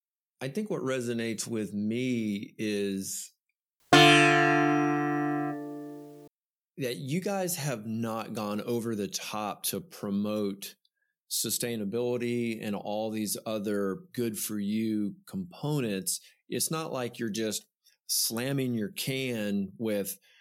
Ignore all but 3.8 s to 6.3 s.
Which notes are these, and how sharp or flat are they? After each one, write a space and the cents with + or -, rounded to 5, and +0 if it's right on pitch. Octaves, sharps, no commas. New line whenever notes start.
D3 +0 F4 -15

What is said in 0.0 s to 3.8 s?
I think what resonates with me is